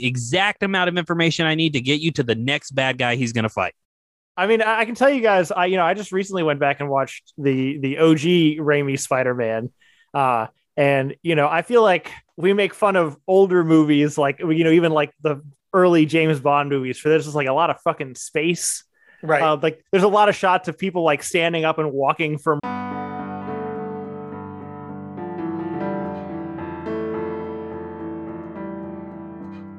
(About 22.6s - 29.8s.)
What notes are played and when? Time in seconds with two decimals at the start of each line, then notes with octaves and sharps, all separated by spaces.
22.63 G2 B3
22.91 D3
23.19 G2
23.41 B3
23.47 D3 A3
23.76 G2
24.04 D3
24.32 G2
24.61 D3
24.89 G2
25.17 D3 F3
25.38 E3
25.45 G2
25.59 F3
25.73 D3
25.80 G3
26.01 F2
26.30 E3
26.58 F2
26.86 E3 A3
27.14 F2
27.43 E3
27.71 F2
27.99 E3
28.27 F2
28.56 E3 G3
28.83 F2
29.11 E3
29.40 G2